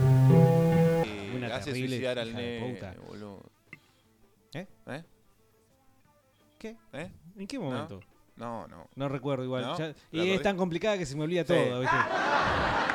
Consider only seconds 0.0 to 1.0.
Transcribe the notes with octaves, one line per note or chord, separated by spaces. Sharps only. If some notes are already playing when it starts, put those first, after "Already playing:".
Already playing: C3
E3
E3